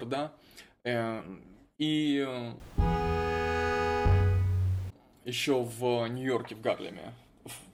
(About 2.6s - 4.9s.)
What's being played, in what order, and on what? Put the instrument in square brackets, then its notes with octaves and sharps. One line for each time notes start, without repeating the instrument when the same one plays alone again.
[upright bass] E2 [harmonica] B3 G#4
[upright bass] F#2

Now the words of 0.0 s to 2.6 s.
да. Эм, и